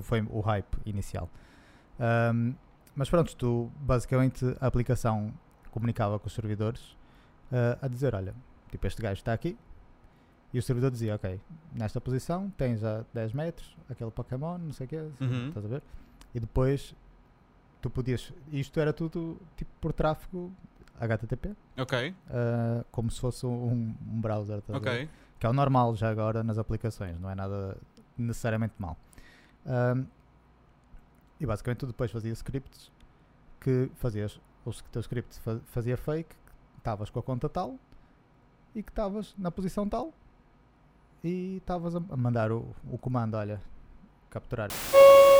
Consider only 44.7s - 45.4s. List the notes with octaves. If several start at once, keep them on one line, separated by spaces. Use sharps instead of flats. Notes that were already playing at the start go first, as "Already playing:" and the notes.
C#5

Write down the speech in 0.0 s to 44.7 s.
foi o hype inicial. Ahm, mas pronto, tu basicamente a aplicação comunicava com os servidores ah, a dizer: olha, tipo, este gajo está aqui. E o servidor dizia: ok, nesta posição tens a 10 metros, aquele Pokémon, não sei o quê, Uhum. estás a ver? E depois tu podias. Isto era tudo tipo por tráfego HTTP, Ok, ah, como se fosse um, um browser, ok. que é o normal já agora nas aplicações, não é nada necessariamente mal. Ahm, e basicamente tu depois fazias scripts que fazias, o teu script fa- fazia fake, que estavas com a conta tal e que estavas na posição tal e estavas a, mandar o, o comando, olha, capturar